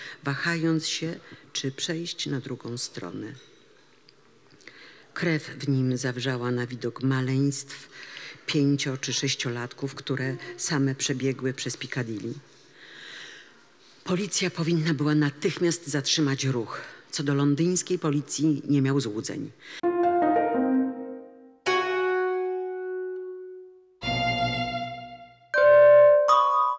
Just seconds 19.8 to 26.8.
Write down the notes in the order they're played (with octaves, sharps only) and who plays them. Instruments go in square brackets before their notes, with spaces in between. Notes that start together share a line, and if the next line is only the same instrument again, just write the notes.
[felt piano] F4
F5
D#4
A#4
C4
[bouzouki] F#4 F#5 G#5
[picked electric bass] A#1 B2 [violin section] F5
[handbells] C5 G6 [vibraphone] D5 C6
[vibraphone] B5 [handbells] C#6 D#6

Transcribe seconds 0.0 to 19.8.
wahając się, czy przejść na drugą stronę. Krew w nim zawrzała na widok maleństw pięcio czy sześciolatków, które same przebiegły przez Piccadilly. Policja powinna była natychmiast zatrzymać ruch. Co do londyńskiej policji nie miał złudzeń.